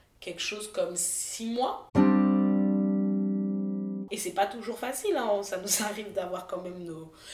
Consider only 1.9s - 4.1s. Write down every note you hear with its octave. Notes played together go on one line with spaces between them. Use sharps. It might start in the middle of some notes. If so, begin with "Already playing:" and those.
F3 G3 C4 D4